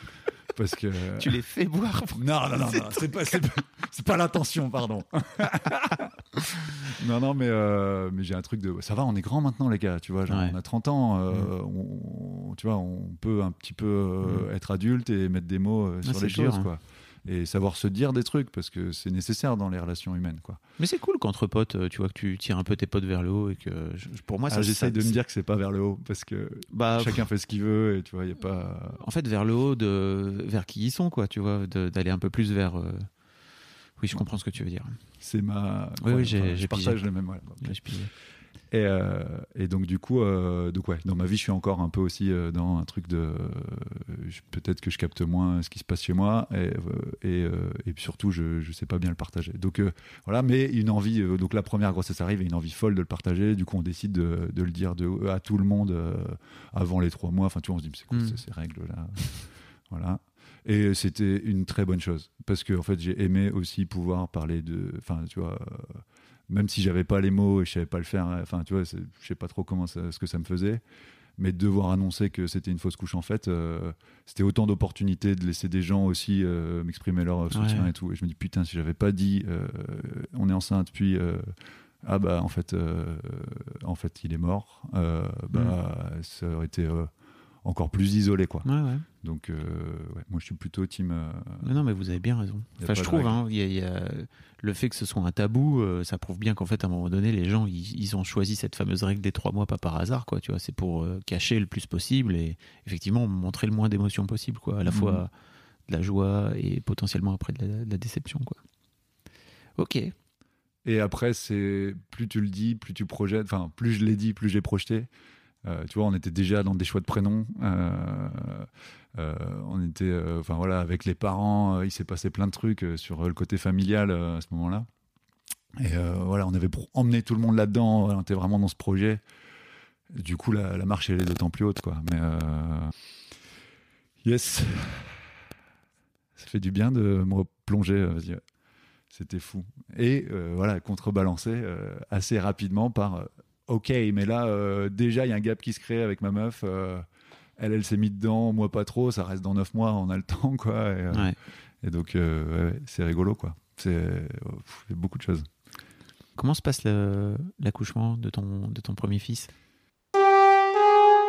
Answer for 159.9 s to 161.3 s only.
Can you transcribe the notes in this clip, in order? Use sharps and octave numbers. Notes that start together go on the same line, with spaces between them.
G4
G#4